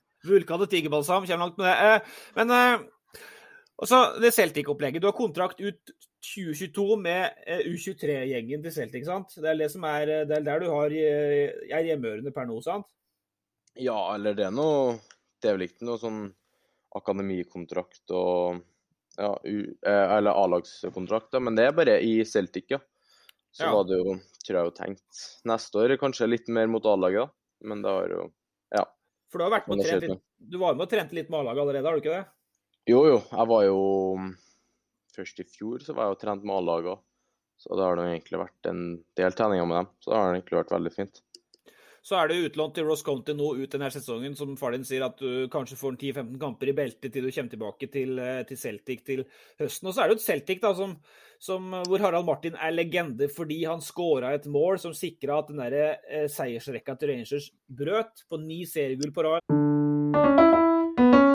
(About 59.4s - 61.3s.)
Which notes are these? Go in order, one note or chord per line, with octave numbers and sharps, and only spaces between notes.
D3
D4
C#4
E4
E4
B3
C#4